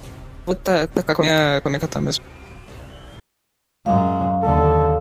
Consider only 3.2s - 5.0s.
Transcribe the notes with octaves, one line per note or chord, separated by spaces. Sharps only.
F#2 G#3 F5
D#2 D3 A4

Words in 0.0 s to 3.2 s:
Vou ta- tacar com a minha, com a minha katana mesmo.